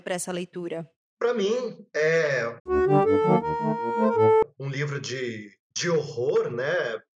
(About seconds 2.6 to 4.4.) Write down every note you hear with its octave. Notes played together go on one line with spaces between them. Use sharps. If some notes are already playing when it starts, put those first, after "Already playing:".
D2 F#4
D3 G3 G4
G2 A4
D#3 F#3 A#3
D#2 A#4
D#3 A3
A#2
A3 C5
A#4
A2 A4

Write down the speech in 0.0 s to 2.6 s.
para essa leitura? Para mim, é